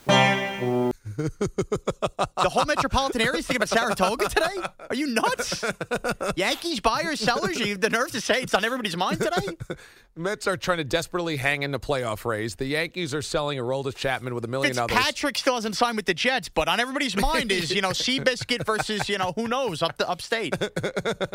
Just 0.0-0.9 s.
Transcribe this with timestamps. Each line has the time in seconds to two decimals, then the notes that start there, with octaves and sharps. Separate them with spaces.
0.08 C3 G3
0.60 B2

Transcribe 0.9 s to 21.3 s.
the whole metropolitan area is thinking about Saratoga today? Are you nuts? Yankees buyers, sellers, you have the nerve to say it's on everybody's mind today? Mets are trying to desperately hang in the playoff race. The Yankees are selling a Aroldis Chapman with a million others. Fitzpatrick still hasn't signed with the Jets, but on everybody's mind is, you know, Seabiscuit versus, you know, who knows, up the upstate.